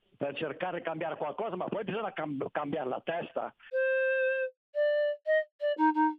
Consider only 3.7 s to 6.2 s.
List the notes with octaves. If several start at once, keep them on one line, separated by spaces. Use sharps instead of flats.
C5
D5
D#5
D5
D#4
D#4